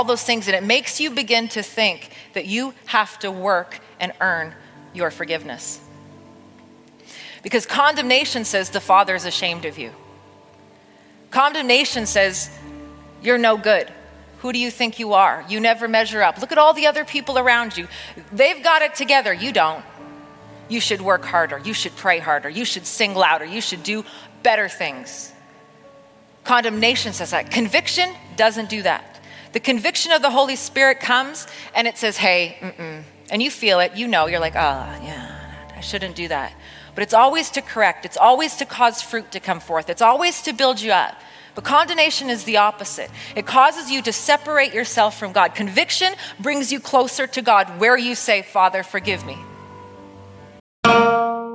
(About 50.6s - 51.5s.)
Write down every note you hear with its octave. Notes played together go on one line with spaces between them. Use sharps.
A#3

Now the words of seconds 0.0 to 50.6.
those things, and it makes you begin to think that you have to work and earn your forgiveness. Because condemnation says the Father is ashamed of you. Condemnation says you're no good. Who do you think you are? You never measure up. Look at all the other people around you. They've got it together. You don't. You should work harder. You should pray harder. You should sing louder. You should do better things. Condemnation says that. Conviction doesn't do that. The conviction of the Holy Spirit comes and it says, hey, mm-mm. and you feel it, you know, you're like, oh, yeah, I shouldn't do that. But it's always to correct, it's always to cause fruit to come forth, it's always to build you up. But condemnation is the opposite. It causes you to separate yourself from God. Conviction brings you closer to God, where you say, Father, forgive me.